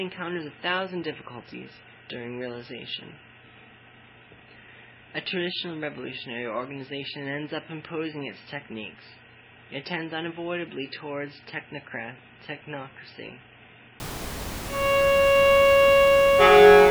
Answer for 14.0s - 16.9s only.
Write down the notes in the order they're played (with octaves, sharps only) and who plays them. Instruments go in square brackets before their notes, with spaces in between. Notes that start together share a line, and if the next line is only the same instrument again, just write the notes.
[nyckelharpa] C#5
[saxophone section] G#2 C#3 F#3 [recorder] G#4